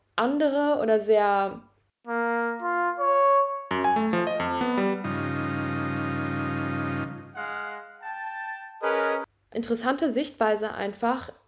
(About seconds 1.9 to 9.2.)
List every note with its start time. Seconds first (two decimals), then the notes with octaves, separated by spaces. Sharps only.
2.07 A#3
2.62 F4
2.99 C#5
3.71 F#2
3.84 G#5
3.96 A3
4.13 F3
4.27 D#5
4.40 F2
4.61 B3
4.77 G3
5.04 G2 C#3 F3 D#4
7.35 G#3 F5 F#5
8.02 G5 A5
8.82 C#4 G#4 A#4 B4 D#5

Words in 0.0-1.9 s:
andere oder sehr